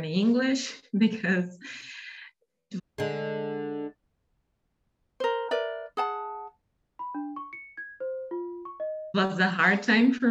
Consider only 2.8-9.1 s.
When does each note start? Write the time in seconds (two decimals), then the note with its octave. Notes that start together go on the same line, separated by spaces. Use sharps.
2.98 D3 G#3
5.20 A#4 C5
5.51 A#4 B4 D5 E5
5.97 G#4 F#5 A5
6.99 B5
7.15 D4
7.36 C#6
7.53 C#7
7.77 G#6
8.00 C5
8.31 F4
8.65 C#6
8.80 D#5